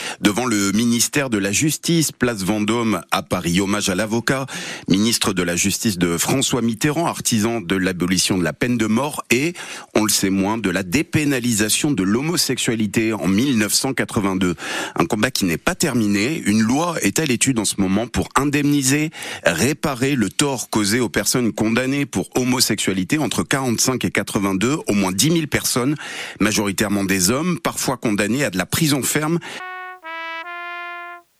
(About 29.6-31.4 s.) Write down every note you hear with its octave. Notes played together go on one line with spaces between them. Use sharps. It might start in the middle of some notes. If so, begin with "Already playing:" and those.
Already playing: F#4
E4
F4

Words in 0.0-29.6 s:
devant le ministère de la Justice, place Vendôme à Paris. Hommage à l'avocat, ministre de la Justice de François Mitterrand, artisan de l'abolition de la peine de mort et, on le sait moins, de la dépénalisation de l'homosexualité en 1982. Un combat qui n'est pas terminé. Une loi est à l'étude en ce moment pour indemniser, réparer le tort causé aux personnes condamnées pour homosexualité entre 45 et 82, au moins 10 000 personnes, majoritairement des hommes, parfois condamnés à de la prison ferme.